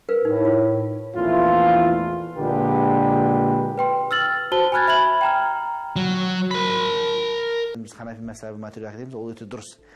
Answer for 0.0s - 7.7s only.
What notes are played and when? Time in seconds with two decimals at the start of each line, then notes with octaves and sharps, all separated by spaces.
0.09 A#4 B4 F5
0.25 A2 D#4
0.45 F4
1.16 A#1 E2 E3 A3 F4
2.37 A#1 A#2 D3 G#3 G4 B4
3.78 B4 G5 C6
4.11 E6 F6 A6 F#7
4.52 F#4 C5 A5 G7
4.72 G#5 B5 F6 F#6 G#6 A6
4.88 E5 B5 G#6 F#7
5.21 G5 A#5 F6
5.96 F#3
6.51 A#4 B5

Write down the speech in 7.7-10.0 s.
енді біз ханафи мәсабы материал дейміз ол өте дұрыс.